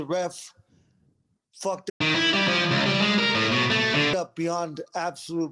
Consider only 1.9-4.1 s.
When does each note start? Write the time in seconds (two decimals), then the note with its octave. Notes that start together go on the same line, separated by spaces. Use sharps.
2.01 D#3
2.15 E4
2.33 G3
2.48 F3
2.71 C#2
2.86 G3
3.01 G#3
3.19 A#4
3.35 A2
3.52 B2
3.70 A3
3.94 D3